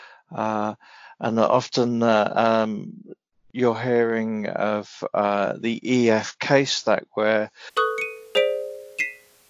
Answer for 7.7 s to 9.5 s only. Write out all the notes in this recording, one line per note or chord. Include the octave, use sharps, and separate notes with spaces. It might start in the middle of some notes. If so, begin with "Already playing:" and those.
A4 B4 C#6 D#6 F#6
C#7 D#7
G#4 C5 D5 B6 D7
B6 C7 D#7 E7